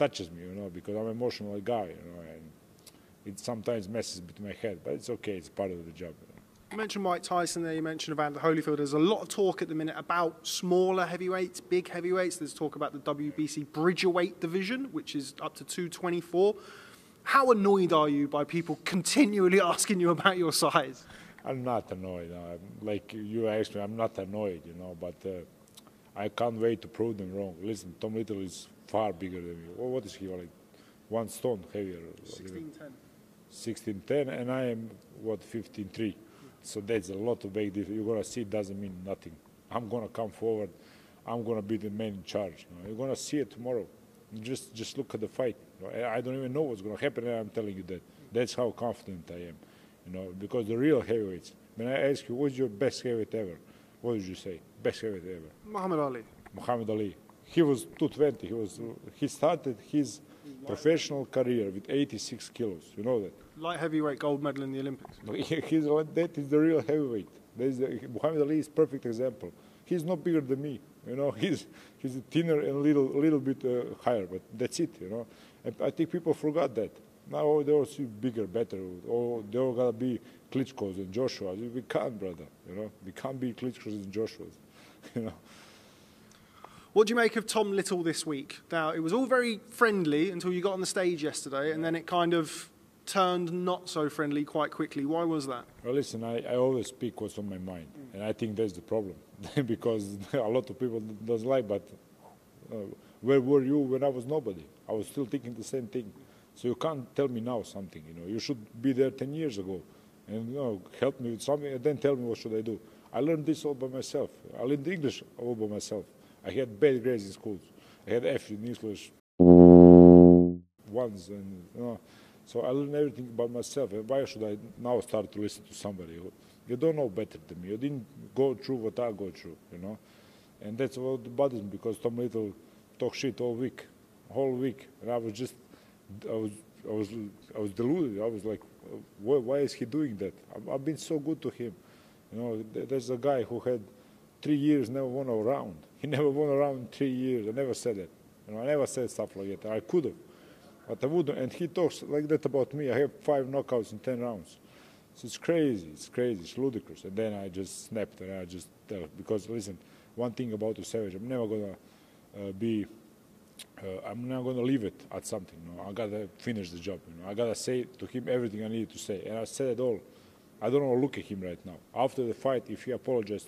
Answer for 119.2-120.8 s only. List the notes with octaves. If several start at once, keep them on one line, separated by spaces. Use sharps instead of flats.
F2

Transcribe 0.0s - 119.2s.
touches me, you know, because I'm an emotional guy, you know, and it sometimes messes with my head, but it's okay, it's part of the job. You, know. you mentioned Mike Tyson there, you mentioned Evander Holyfield. There's a lot of talk at the minute about smaller heavyweights, big heavyweights. There's talk about the WBC Bridgerweight division, which is up to 224. How annoyed are you by people continually asking you about your size? I'm not annoyed. I'm, like you asked me, I'm not annoyed, you know, but uh, I can't wait to prove them wrong. Listen, Tom Little is far bigger than me. Well, what is he like? One stone heavier. 1610. 1610, and I am what 15.3. So that's a lot of weight. difference. You're gonna see it doesn't mean nothing. I'm gonna come forward. I'm gonna be the man in charge. You are gonna see it tomorrow. Just just look at the fight. I don't even know what's gonna happen, and I'm telling you that. That's how confident I am. You know, because the real heavyweights. When I ask you, what's your best heavyweight ever? What did you say? Best heavyweight ever. Muhammad Ali. Muhammad Ali. He was 220. He was. He started his professional career with 86 kilos. You know that. Light heavyweight gold medal in the Olympics. He's, that is the real heavyweight. The, Muhammad Ali is perfect example. He's not bigger than me. You know, he's he's thinner and a little little bit uh, higher, but that's it. You know, and I think people forgot that. Now they all see bigger, better. Oh, they all gotta be Klitschko's and Joshua's. We can't, brother. You know, we can't be Klitschko's and Joshua's. You know. What do you make of Tom Little this week? Now, it was all very friendly until you got on the stage yesterday, and then it kind of turned not so friendly quite quickly. Why was that? Well, listen, I, I always speak what's on my mind, and I think that's the problem because a lot of people doesn't like. But uh, where were you when I was nobody? I was still thinking the same thing. So you can't tell me now something. You know, you should be there ten years ago and you know, help me with something, and then tell me what should I do. I learned this all by myself. I learned English all by myself. I had bad grades in schools. I had F in English